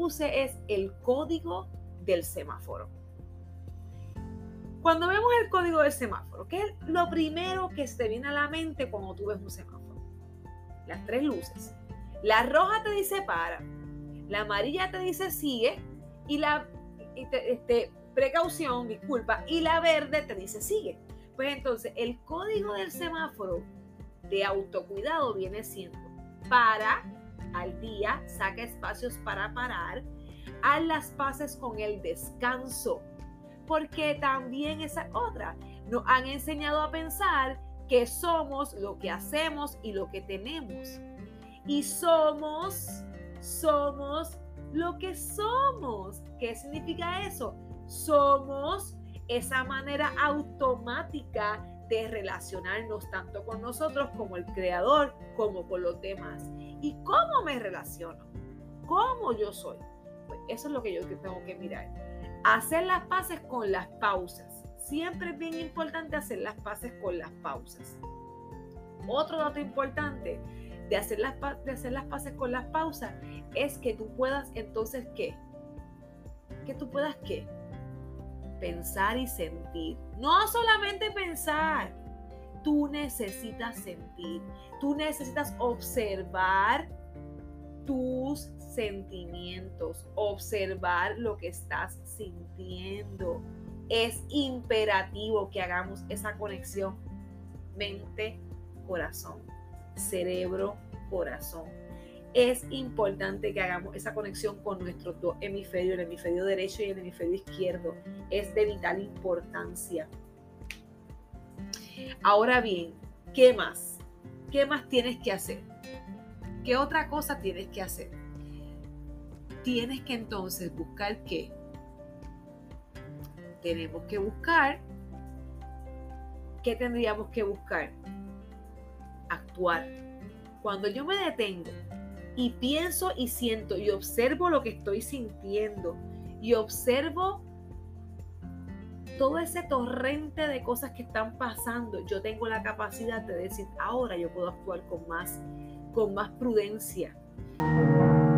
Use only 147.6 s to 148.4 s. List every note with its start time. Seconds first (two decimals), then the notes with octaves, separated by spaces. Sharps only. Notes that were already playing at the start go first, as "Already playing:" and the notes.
Already playing: D#2 A#5
147.76 C#3 A#3 C#4
148.00 D#2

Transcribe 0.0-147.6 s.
puse es el código del semáforo. Cuando vemos el código del semáforo, ¿qué es lo primero que se te viene a la mente cuando tú ves un semáforo? Las tres luces. La roja te dice para, la amarilla te dice sigue y la este, precaución, disculpa, y la verde te dice sigue. Pues entonces el código del semáforo de autocuidado viene siendo para al día, saca espacios para parar, haz las paces con el descanso, porque también esa otra, nos han enseñado a pensar que somos lo que hacemos y lo que tenemos. Y somos, somos lo que somos. ¿Qué significa eso? Somos esa manera automática de relacionarnos tanto con nosotros como el creador, como con los demás. ¿Y cómo me relaciono? ¿Cómo yo soy? Pues eso es lo que yo tengo que mirar. Hacer las paces con las pausas. Siempre es bien importante hacer las paces con las pausas. Otro dato importante de hacer las, de hacer las paces con las pausas es que tú puedas entonces qué? Que tú puedas qué? Pensar y sentir. No solamente pensar. Tú necesitas sentir. Tú necesitas observar tus sentimientos, observar lo que estás sintiendo. Es imperativo que hagamos esa conexión mente-corazón cerebro-corazón. Es importante que hagamos esa conexión con nuestros dos hemisferios, el hemisferio derecho y el hemisferio izquierdo. Es de vital importancia. Ahora bien, ¿qué más? ¿Qué más tienes que hacer? ¿Qué otra cosa tienes que hacer? Tienes que entonces buscar qué. Tenemos que buscar. ¿Qué tendríamos que buscar? actuar. Cuando yo me detengo y pienso y siento y observo lo que estoy sintiendo y observo todo ese torrente de cosas que están pasando, yo tengo la capacidad de decir, ahora yo puedo actuar con más, con más prudencia,